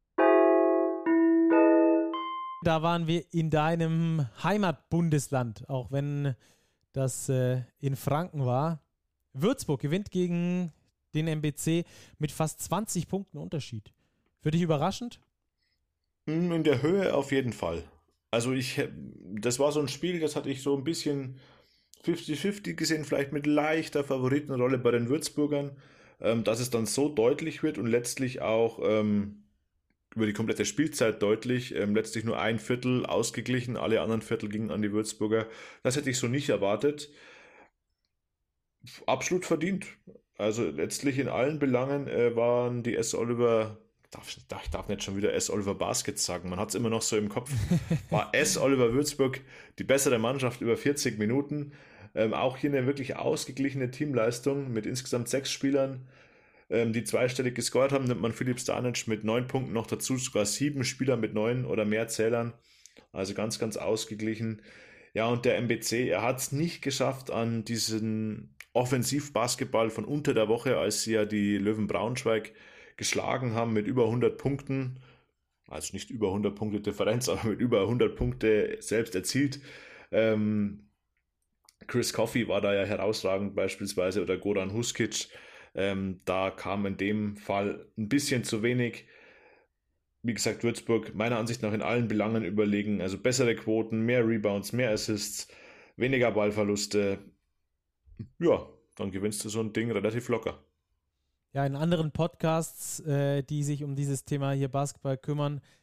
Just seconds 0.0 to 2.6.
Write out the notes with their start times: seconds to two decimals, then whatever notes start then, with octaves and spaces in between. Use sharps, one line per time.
0.18 E4 F#4 G#4 C5 E5 G#5
1.06 E4
1.50 E4 G#4 B4 D#5 A5
2.14 C6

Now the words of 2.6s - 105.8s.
Da waren wir in deinem Heimatbundesland, auch wenn das äh, in Franken war. Würzburg gewinnt gegen den MBC mit fast 20 Punkten Unterschied. Für dich überraschend? Hm, in der Höhe auf jeden Fall. Also ich, das war so ein Spiel, das hatte ich so ein bisschen 50-50 gesehen, vielleicht mit leichter Favoritenrolle bei den Würzburgern, ähm, dass es dann so deutlich wird und letztlich auch ähm, über die komplette Spielzeit deutlich. Ähm, letztlich nur ein Viertel ausgeglichen, alle anderen Viertel gingen an die Würzburger. Das hätte ich so nicht erwartet. Absolut verdient. Also letztlich in allen Belangen äh, waren die S. Oliver, darf, ich darf nicht schon wieder S. Oliver Baskets sagen, man hat es immer noch so im Kopf, war S. Oliver Würzburg die bessere Mannschaft über 40 Minuten. Ähm, auch hier eine wirklich ausgeglichene Teamleistung mit insgesamt sechs Spielern, ähm, die zweistellig gescored haben, nimmt man Philipp Stanic mit neun Punkten noch dazu, sogar sieben Spieler mit neun oder mehr Zählern. Also ganz, ganz ausgeglichen. Ja, und der MBC, er hat es nicht geschafft an diesen Offensivbasketball von unter der Woche, als sie ja die Löwen Braunschweig geschlagen haben mit über 100 Punkten. Also nicht über 100 Punkte Differenz, aber mit über 100 Punkte selbst erzielt. Ähm, Chris Coffey war da ja herausragend beispielsweise oder Goran Huskic. Ähm, da kam in dem Fall ein bisschen zu wenig. Wie gesagt, Würzburg meiner Ansicht nach in allen Belangen überlegen. Also bessere Quoten, mehr Rebounds, mehr Assists, weniger Ballverluste. Ja, dann gewinnst du so ein Ding relativ locker. Ja, in anderen Podcasts, äh, die sich um dieses Thema hier Basketball kümmern,